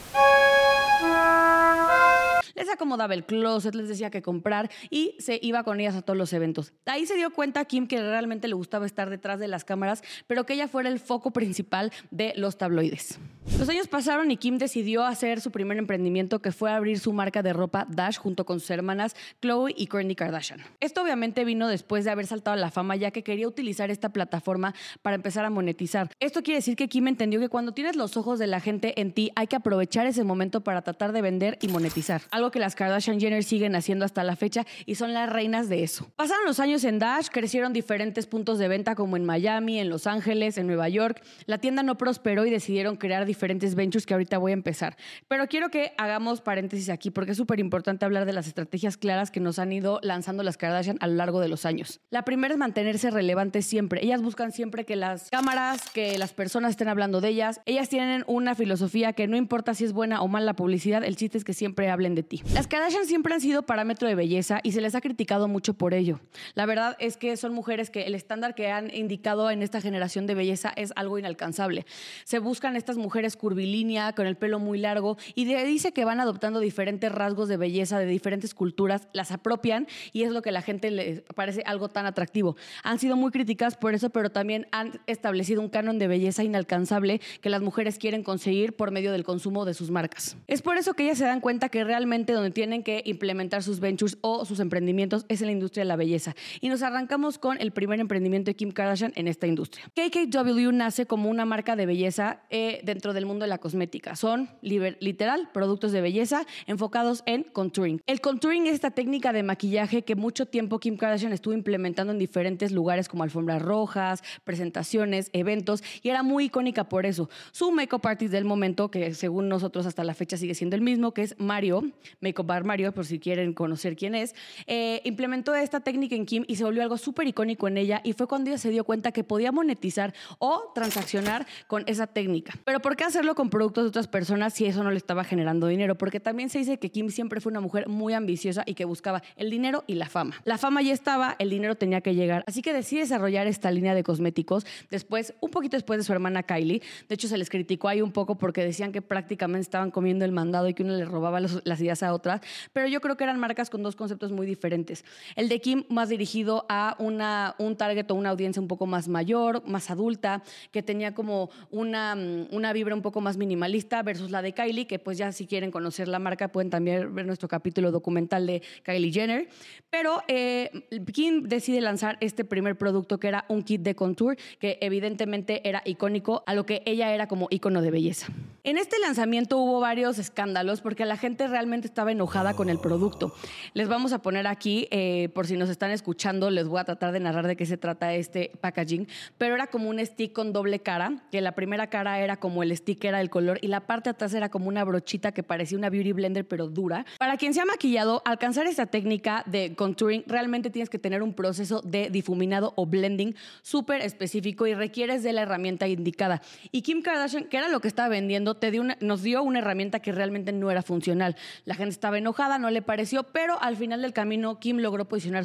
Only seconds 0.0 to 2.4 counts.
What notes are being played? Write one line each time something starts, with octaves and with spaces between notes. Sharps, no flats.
C#5 G#5
E4
C5 F5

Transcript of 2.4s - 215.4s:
Les acomodaba el closet, les decía que comprar y se iba con ellas a todos los eventos. Ahí se dio cuenta Kim que realmente le gustaba estar detrás de las cámaras, pero que ella fuera el foco principal de los tabloides. Los años pasaron y Kim decidió hacer su primer emprendimiento que fue abrir su marca de ropa Dash junto con sus hermanas Chloe y Kourtney Kardashian. Esto obviamente vino después de haber saltado a la fama ya que quería utilizar esta plataforma para empezar a monetizar. Esto quiere decir que Kim entendió que cuando tienes los ojos de la gente en ti hay que aprovechar ese momento para tratar de vender y monetizar. Algo que las Kardashian Jenner siguen haciendo hasta la fecha y son las reinas de eso. Pasaron los años en Dash, crecieron diferentes puntos de venta como en Miami, en Los Ángeles, en Nueva York. La tienda no prosperó y decidieron crear diferentes ventures que ahorita voy a empezar. Pero quiero que hagamos paréntesis aquí porque es súper importante hablar de las estrategias claras que nos han ido lanzando las Kardashian a lo largo de los años. La primera es mantenerse relevantes siempre. Ellas buscan siempre que las cámaras, que las personas estén hablando de ellas. Ellas tienen una filosofía que no importa si es buena o mala publicidad, el chiste es que siempre hablen de ti. Las Kardashian siempre han sido parámetro de belleza y se les ha criticado mucho por ello. La verdad es que son mujeres que el estándar que han indicado en esta generación de belleza es algo inalcanzable. Se buscan estas mujeres curvilínea, con el pelo muy largo y dice que van adoptando diferentes rasgos de belleza de diferentes culturas, las apropian y es lo que la gente le parece algo tan atractivo. Han sido muy críticas por eso, pero también han establecido un de belleza inalcanzable que las mujeres quieren conseguir por medio del consumo de sus marcas. Es por eso que ellas se dan cuenta que realmente donde tienen que implementar sus ventures o sus emprendimientos es en la industria de la belleza. Y nos arrancamos con el primer emprendimiento de Kim Kardashian en esta industria. KKW nace como una marca de belleza eh, dentro del mundo de la cosmética. Son literal productos de belleza enfocados en contouring. El contouring es esta técnica de maquillaje que mucho tiempo Kim Kardashian estuvo implementando en diferentes lugares como alfombras rojas, presentaciones, eventos y era muy icónica por eso. Su makeup artist del momento, que según nosotros hasta la fecha sigue siendo el mismo, que es Mario, Makeup Bar Mario, por si quieren conocer quién es, eh, implementó esta técnica en Kim y se volvió algo súper icónico en ella y fue cuando ella se dio cuenta que podía monetizar o transaccionar con esa técnica. Pero ¿por qué hacerlo con productos de otras personas si eso no le estaba generando dinero? Porque también se dice que Kim siempre fue una mujer muy ambiciosa y que buscaba el dinero y la fama. La fama ya estaba, el dinero tenía que llegar, así que decide desarrollar esta línea de cosméticos después, un poquito después de su hermana Kylie. De hecho, se les criticó ahí un poco porque decían que prácticamente estaban comiendo el mandado y que uno le robaba las ideas a otras, pero yo creo que eran marcas con dos conceptos muy diferentes. El de Kim más dirigido a una, un target o una audiencia un poco más mayor, más adulta, que tenía como una, una vibra un poco más minimalista versus la de Kylie, que pues ya si quieren conocer la marca pueden también ver nuestro capítulo documental de Kylie Jenner. Pero eh, Kim decide lanzar este primer producto que era un kit de contour, que evidentemente era icónico a lo que ella era como icono de belleza. En este lanzamiento hubo varios escándalos porque la gente realmente estaba enojada con el producto. Les vamos a poner aquí, eh, por si nos están escuchando, les voy a tratar de narrar de qué se trata este packaging, pero era como un stick con doble cara, que la primera cara era como el stick era el color y la parte atrás era como una brochita que parecía una beauty blender pero dura. Para quien se ha maquillado, alcanzar esta técnica de contouring realmente tienes que tener un proceso de difuminado o blending súper específico y requieres de la herramienta indicada. Y Kim Kardashian, que era lo que estaba vendiendo, te dio nos dio una herramienta que realmente no era funcional. La gente estaba enojada, no le pareció, pero al final del camino Kim logró posicionar